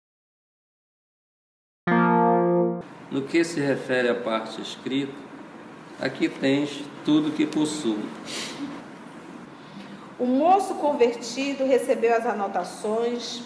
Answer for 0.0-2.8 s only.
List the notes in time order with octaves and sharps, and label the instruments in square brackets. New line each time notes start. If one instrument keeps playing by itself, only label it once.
[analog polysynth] F3 A#3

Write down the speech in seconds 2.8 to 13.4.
no que se refere à parte escrita, aqui tens tudo que possuo. O moço convertido recebeu as anotações,